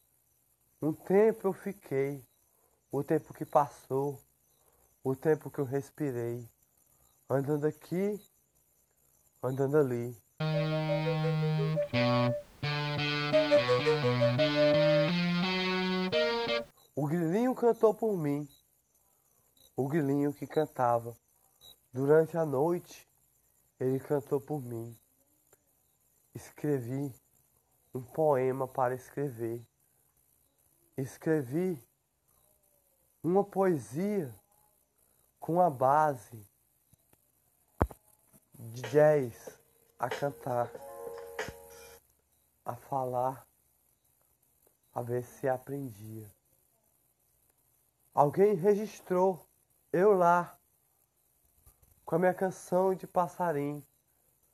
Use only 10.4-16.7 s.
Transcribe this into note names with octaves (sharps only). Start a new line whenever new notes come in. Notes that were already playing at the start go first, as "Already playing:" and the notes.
Already playing: D#3
D5
D#5
D5
B4
B4
A#4
G#4
D5
B2 D5
D3
D3
D3 D#5
D5
B2
B4
D3
A#4
B2 B4
D5
D3 D#5
D5
D#3
F3
F#3
A#3 D#5
A#3 D5